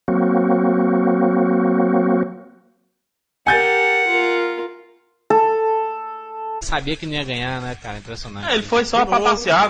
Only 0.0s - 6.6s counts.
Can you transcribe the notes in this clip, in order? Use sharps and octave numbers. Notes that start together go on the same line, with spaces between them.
F#3 A#3 C4 F#4
G4 A#4 F#5 G#5 G6 A6
F4 A#4
A4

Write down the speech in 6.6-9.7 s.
sabia que não ia ganhar, né, cara? Impressionante. É, ele foi só pra passear,